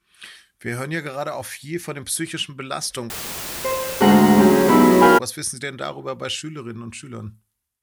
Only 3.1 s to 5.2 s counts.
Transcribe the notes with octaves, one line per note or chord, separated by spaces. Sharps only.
C5
D2 G#2 G#3 F#5 A#5
F#3 C#4 G4 G#4
B2 F#3 D#4 E4 B5
A#4 F5 G5 G#5 B5